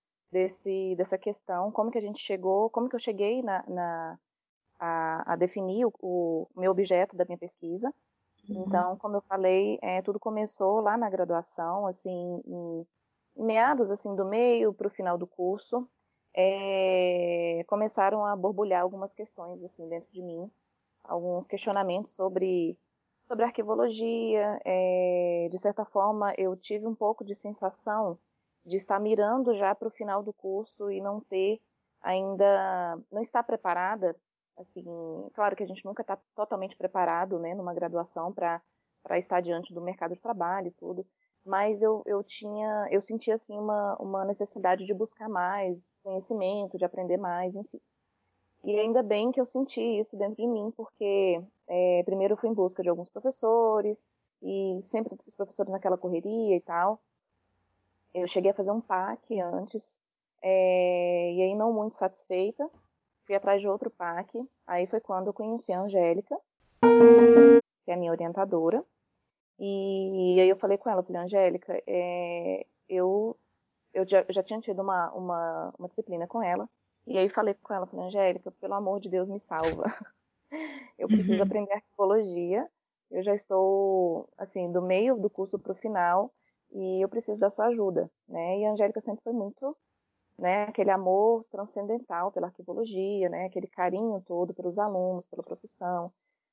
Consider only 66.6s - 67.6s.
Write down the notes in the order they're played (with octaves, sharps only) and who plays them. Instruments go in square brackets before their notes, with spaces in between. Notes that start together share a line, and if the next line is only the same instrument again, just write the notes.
[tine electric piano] B3 [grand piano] A#4
[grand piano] A#3 [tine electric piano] B3
[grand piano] A#3
[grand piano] A#3 [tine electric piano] C#4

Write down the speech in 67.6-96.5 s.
que é a minha orientadora, e, aí eu falei com ela, falei, Angélica, é, eu, eu já, já, tinha tido uma, uma, uma, disciplina com ela, e aí falei com ela, falei, Angélica, pelo amor de Deus, me salva. eu preciso uhum. aprender arqueologia, eu já estou, assim, do meio do curso para o final, e eu preciso da sua ajuda, né? E a Angélica sempre foi muito, né, aquele amor transcendental pela arqueologia, né, aquele carinho todo pelos alunos, pela profissão,